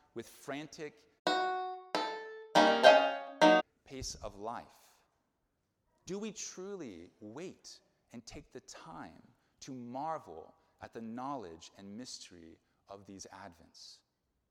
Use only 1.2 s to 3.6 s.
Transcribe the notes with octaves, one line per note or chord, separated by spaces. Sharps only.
F#4
A4
G3 A#3 C#4 D#4
C#4 D#5 F5 G5 A5
F#3 A#3 D#4